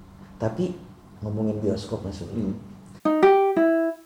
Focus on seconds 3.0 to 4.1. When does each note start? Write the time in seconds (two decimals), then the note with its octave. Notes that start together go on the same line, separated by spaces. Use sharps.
3.05 D#4
3.23 G4
3.56 E4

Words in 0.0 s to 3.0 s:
tapi ngomongin bioskop mas. Hmm.